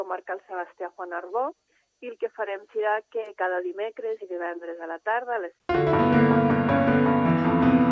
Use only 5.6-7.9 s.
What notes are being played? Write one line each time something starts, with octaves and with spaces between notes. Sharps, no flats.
F4
D3 F#4
E4
G2
B3
D3 A#3
G2
G2
G2 C#4
D3 B3
G2
E3
F2
C3 B3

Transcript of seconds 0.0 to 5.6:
Comarcal Sebastià Juan Arbó i el que farem serà que cada dimecres i divendres a la tarda a les